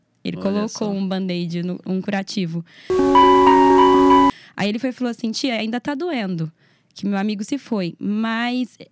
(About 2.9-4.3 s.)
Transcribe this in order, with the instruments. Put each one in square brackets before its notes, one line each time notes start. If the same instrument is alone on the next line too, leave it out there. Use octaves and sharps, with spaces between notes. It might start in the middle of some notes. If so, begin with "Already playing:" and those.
Already playing: [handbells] F#4
C#4
B5
F#4
C#4 A#5
F#4
B5
C#4
B5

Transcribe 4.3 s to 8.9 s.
Aí ele foi falou assim: tia, ainda tá doendo que meu amigo se foi, mas